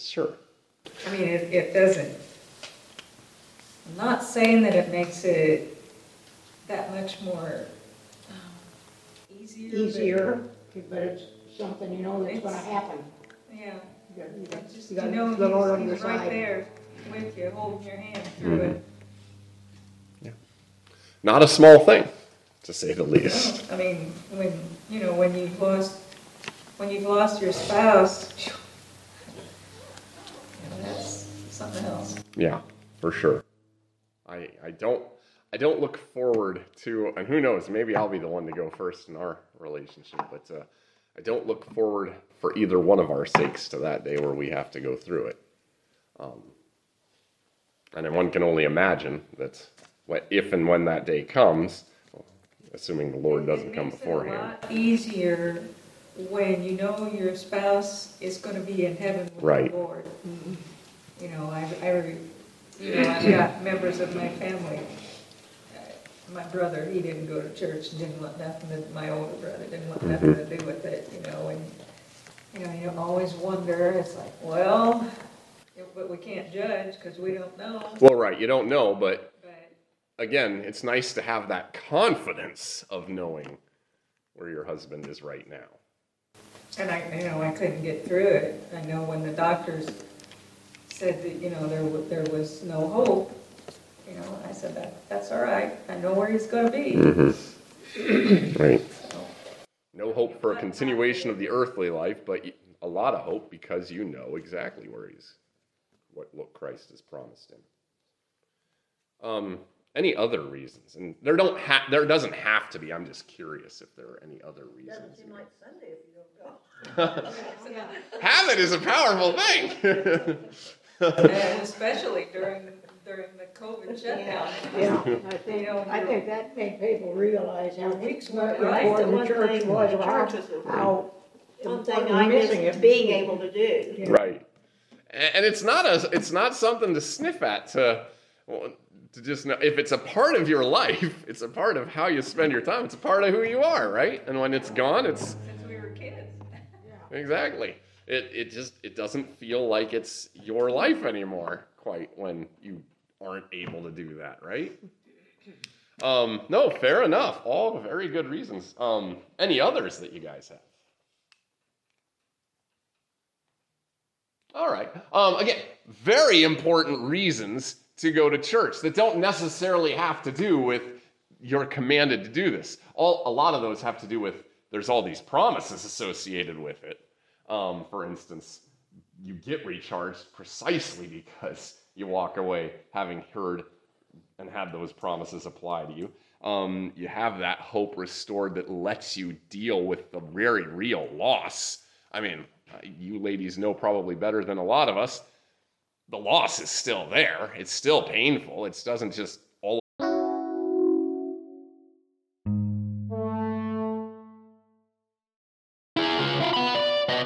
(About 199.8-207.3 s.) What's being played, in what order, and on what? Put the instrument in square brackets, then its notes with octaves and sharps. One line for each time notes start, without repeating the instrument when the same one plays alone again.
[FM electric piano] C#4 E4 F#4
[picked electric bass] G#2
[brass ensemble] A3
[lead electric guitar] E4 G#4
C#3 F4
E4 F5
F#5 B5
D5
B3 D#5